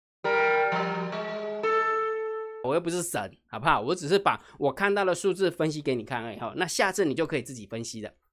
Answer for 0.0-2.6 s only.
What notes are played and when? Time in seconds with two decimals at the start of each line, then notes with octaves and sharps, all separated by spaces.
0.24 G3 A#4
0.72 F3 G3
1.12 G#3
1.63 A4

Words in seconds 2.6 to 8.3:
我又不是神，好不好？我只是把我看到的数字分析给你看而已，哈，那下次你就可以自己分析的